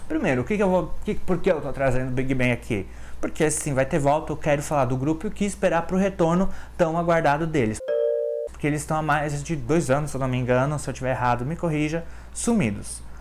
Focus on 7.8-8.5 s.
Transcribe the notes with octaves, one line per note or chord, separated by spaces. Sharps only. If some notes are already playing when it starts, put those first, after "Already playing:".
Already playing: C5
A#4 D5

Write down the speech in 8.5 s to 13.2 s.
Porque eles estão há mais de dois anos, se eu não me engano, se eu tiver errado, me corrija, sumidos.